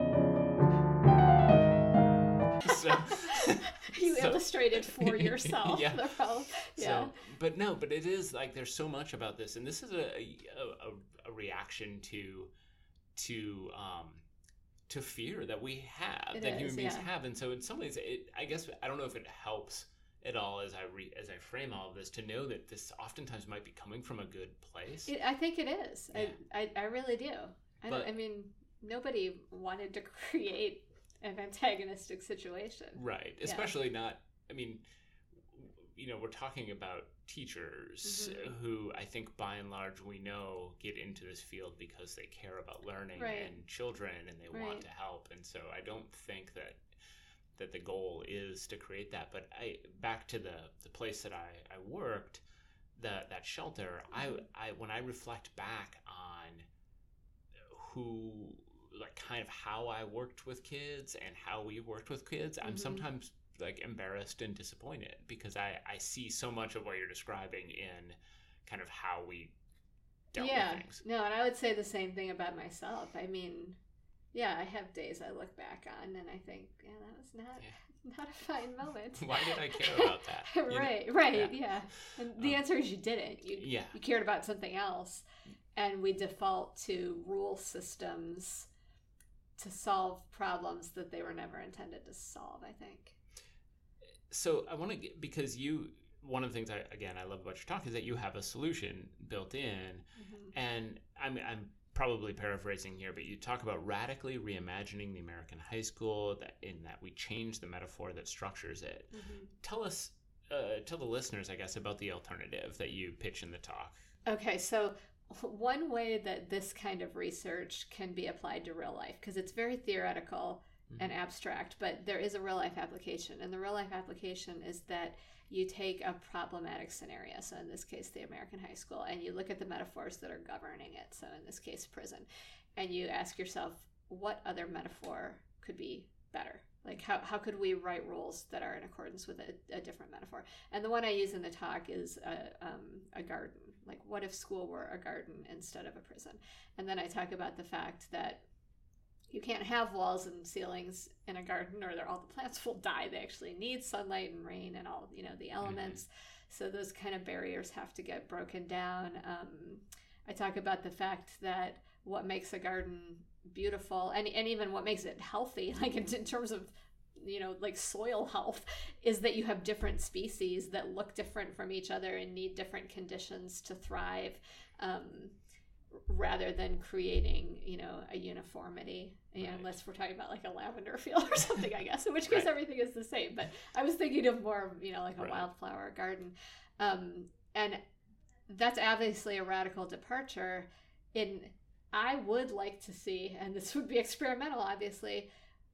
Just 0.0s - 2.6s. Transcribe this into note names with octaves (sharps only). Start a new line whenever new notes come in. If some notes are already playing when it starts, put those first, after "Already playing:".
Already playing: E2 C#3 F3 D5 D#5
E2 C#3 F3 D5
D5
D2 D3 F3
D2 D3 F3 G5
F#5
F5
E5
G#2 D#3 D#5
E5
G#2 D#3 F5
E3 D5